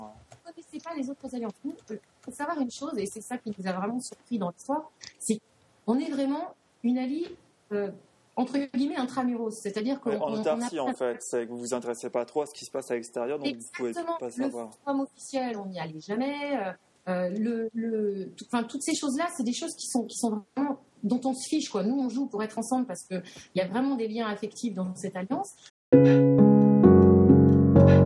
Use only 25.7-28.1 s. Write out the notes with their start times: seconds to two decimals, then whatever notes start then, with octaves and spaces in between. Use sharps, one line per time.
25.92 C#3 B4
26.38 G#3
26.83 F#2 F#4
27.29 C#3
27.75 F#1 C#5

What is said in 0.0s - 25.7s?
ne connaissez pas les autres alliances. Nous, il faut savoir une chose, et c'est ça qui nous a vraiment surpris dans l'histoire, c'est qu'on est vraiment une allie, euh, entre guillemets, intramuros. C'est-à-dire qu'on Ouais, en on autarcie, a- en fait, c'est que vous vous intéressez pas trop à ce qui se passe à l'extérieur, donc vous pouvez pas Le savoir. forum officiel, on n'y allait jamais. Euh, le, le, enfin, toutes ces choses-là, c'est des choses qui sont, qui sont vraiment dont on se fiche. Quoi. Nous, on joue pour être ensemble parce qu'il y a vraiment des liens affectifs dans cette alliance.